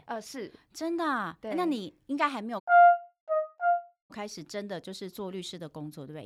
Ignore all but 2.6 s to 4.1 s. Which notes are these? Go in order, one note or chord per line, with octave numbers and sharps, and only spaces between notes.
F5
D#5
F5